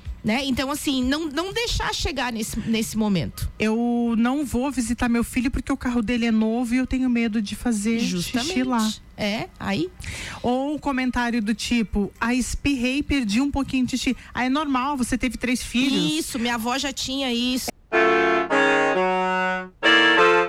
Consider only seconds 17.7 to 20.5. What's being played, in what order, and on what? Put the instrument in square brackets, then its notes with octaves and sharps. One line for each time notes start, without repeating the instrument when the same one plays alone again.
[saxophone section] F#2 A3 F4
D#3 G#3 C#4
F#3
D#3 A#3 E4 A4 C#5 D5
F3 A4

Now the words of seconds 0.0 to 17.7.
né? Então, assim, não, não deixar chegar nesse, nesse momento. Eu não vou visitar meu filho porque o carro dele é novo e eu tenho medo de fazer Justamente. xixi lá. É, aí. Ou um comentário do tipo, a ah, espirrei perdi um pouquinho de xixi. Ah, é normal, você teve três filhos. Isso, minha avó já tinha isso.